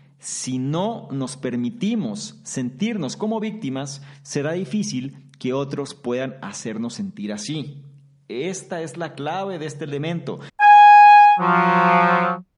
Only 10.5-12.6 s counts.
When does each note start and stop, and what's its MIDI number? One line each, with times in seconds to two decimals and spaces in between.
10.61 11.33 80
11.40 12.34 53
11.40 12.34 54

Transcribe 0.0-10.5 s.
si no nos permitimos sentirnos como víctimas, será difícil que otros puedan hacernos sentir así. Esta es la clave de este elemento.